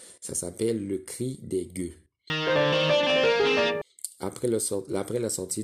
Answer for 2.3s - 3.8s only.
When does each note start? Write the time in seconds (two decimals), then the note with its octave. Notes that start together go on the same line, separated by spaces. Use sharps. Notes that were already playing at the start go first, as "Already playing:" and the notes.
Already playing: D#3
2.47 C5
2.55 D3 D5
2.72 D#3 C5
2.89 D4 D5
3.03 D4
3.06 C4 D5
3.16 C5
3.23 A#3 A#4
3.40 G#4
3.45 C4
3.57 A#3 D5